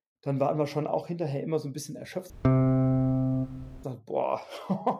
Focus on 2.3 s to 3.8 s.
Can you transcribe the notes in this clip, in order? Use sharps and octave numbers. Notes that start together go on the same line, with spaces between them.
C3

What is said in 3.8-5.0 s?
Sagt, boah,